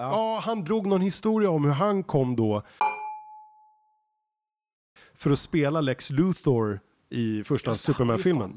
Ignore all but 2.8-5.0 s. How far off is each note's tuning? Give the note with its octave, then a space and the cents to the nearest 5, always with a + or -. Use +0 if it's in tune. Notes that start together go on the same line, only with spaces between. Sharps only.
A5 -45